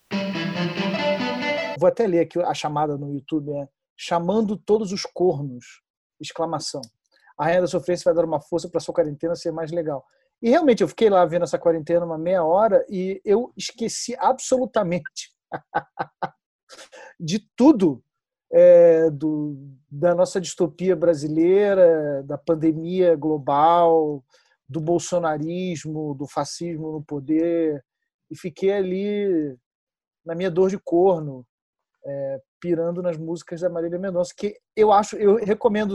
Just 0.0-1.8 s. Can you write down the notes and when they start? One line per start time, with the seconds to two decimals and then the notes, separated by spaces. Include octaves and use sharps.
0.12 G3 G4
0.35 E3 E4
0.55 F3 F4
0.77 G3 G4
0.94 E5
0.99 D4 D5
1.20 B3 B4
1.42 D4 D5
1.58 E5